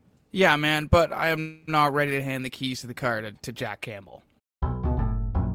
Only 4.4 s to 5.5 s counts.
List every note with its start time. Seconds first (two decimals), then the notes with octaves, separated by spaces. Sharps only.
4.62 B1
4.83 C#2 B2
4.97 F#1 A2
5.35 A#1 F#2